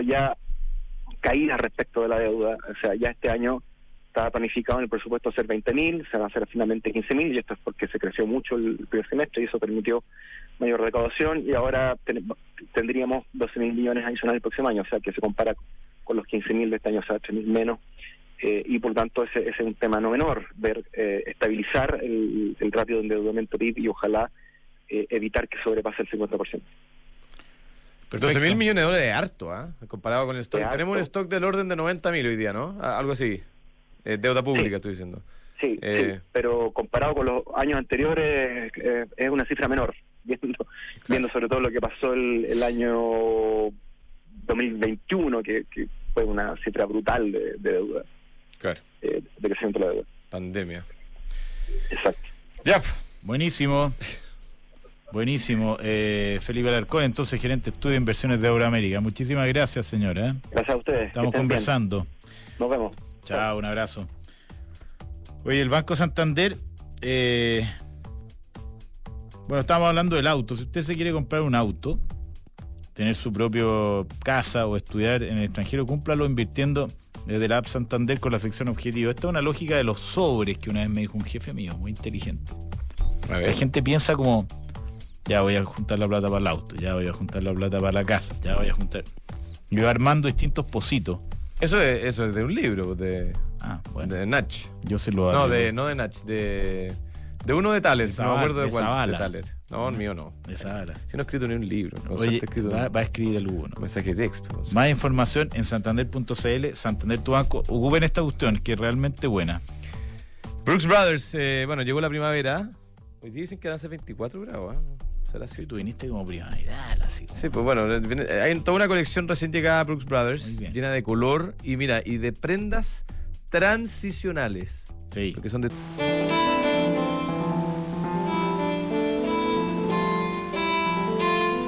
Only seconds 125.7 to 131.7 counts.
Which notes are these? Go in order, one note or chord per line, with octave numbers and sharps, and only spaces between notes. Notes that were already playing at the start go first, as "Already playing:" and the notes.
Already playing: E3
D3 D4
E3
G3
A3 E4
B3
D4
C4
A3 D4
F3
E3
E3 C4
E3
F3
E3
F3
F3
G3
G3 E4
F3
G3
D4
A3 D4
B3
A3 E4
B3
A3
F3
F3
A3
F3
G3 F4
G3 E4
F3
G3
A3
F4
B3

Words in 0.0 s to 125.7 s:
ya caídas respecto de la deuda. O sea, ya este año estaba planificado en el presupuesto hacer 20 mil, se van a hacer finalmente 15 mil, y esto es porque se creció mucho el primer semestre y eso permitió mayor recaudación, y ahora tendríamos 12 mil millones adicionales el próximo año, o sea que se compara con los 15 mil de este año, o sea, 8 mil menos. Eh, y por tanto ese, ese, es un tema no menor, ver eh, estabilizar el, el ratio de endeudamiento PIB y ojalá eh, evitar que sobrepase el 50%. Pero 12 mil millones de dólares es harto, ¿ah? Comparado con el stock. Tenemos un stock del orden de 90 mil hoy día, ¿no? Algo así. Eh, deuda pública, estoy diciendo. Sí, eh, sí, pero comparado con los años anteriores es una cifra menor. Viendo, viendo sobre todo lo que pasó el, año 2021, que, fue una cifra brutal de, deuda. Claro. de crecimiento de la deuda. Pandemia. Exacto. Ya, buenísimo. Buenísimo. Eh, Felipe Alarcón, entonces gerente de estudio de inversiones de Euroamérica. Muchísimas gracias, señora. ¿eh? Gracias a ustedes. Estamos conversando. Nos vemos. Chao, un abrazo. Oye, el Banco Santander. Eh, bueno, estábamos hablando del auto. Si usted se quiere comprar un auto, tener su propio casa o estudiar en el extranjero, cúmplalo invirtiendo desde la app Santander con la sección objetivo. Esta es una lógica de los sobres que una vez me dijo un jefe mío, muy inteligente. La gente piensa como, ya voy a juntar la plata para el auto, ya voy a juntar la plata para la casa, ya voy a juntar. Y va armando distintos positos. Eso es, eso es de un libro, de, Ah, bueno, de Natch. yo se lo No, de, no de Natch, de, de uno de Thaler, De no me acuerdo de, de cuál. Zavala. De Thaler. No, el mío no. de Zavala. Si no he escrito ni un libro, no Oye, escrito va, va a escribir el Hugo, ¿no? un mensaje de texto. Más información en santander.cl, Santander tu banco. Ocupen esta cuestión que es realmente buena. Brooks Brothers, eh, bueno, llegó la primavera. Hoy dicen que ser 24 grados, ¿eh? ¿Será así? Tú viniste como primaveral, así. como- Sí, pues bueno, viene- hay toda una colección recién llegada a Brooks Brothers, llena de color y mira, y de prendas transicionales, Sí, porque son de